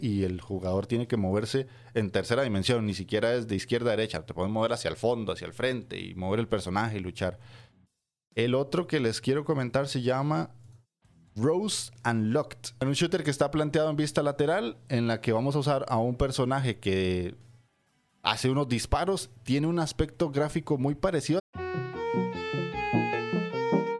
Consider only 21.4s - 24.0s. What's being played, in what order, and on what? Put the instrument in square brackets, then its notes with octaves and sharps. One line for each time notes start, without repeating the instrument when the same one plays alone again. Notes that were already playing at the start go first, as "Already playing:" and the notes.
[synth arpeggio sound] F2 [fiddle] F#4
[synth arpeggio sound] C3 E3
[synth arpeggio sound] E2 [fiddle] A#4
[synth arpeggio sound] B2 F#3
[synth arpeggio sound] F2 [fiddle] A4
[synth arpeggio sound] C#3 F3
[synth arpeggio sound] B1 [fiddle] G#4
[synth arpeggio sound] A#2 F3 A#3 D#4
[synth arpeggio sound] A#2 [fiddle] A4
[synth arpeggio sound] F3 G#3
[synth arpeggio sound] C3 [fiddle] A#4
[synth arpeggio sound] E3 G3 A#3 C#4